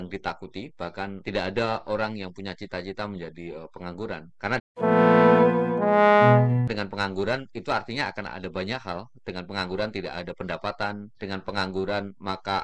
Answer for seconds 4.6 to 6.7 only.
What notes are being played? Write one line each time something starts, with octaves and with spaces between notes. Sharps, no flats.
A#2 F3 A3 B3
G#3
B2